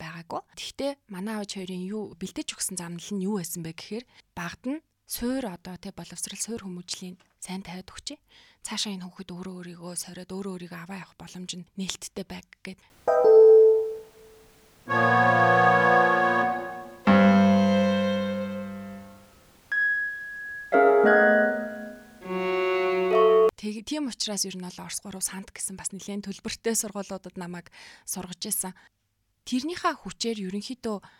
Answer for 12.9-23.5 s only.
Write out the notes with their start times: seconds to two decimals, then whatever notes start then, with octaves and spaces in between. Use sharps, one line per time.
13.08 B4 D#5 E5 G5
13.24 A4
14.88 A#2 F3 B3 C#5
17.07 G2 C5
19.72 G#6
20.72 C#4 G#4 A#4 C#5 E5 F5
21.04 A3 B3 D#5 F#6 G#6
22.26 F#3 F4 F#4
23.11 A4 E5 C#6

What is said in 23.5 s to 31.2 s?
Тийм учраас ер нь бол Орос 3 санд гэсэн бас нэлээд төлбөртэй сургуулиудад намайг сургаж исэн. Тэрнийхээ хүчээр ерөнхийдөө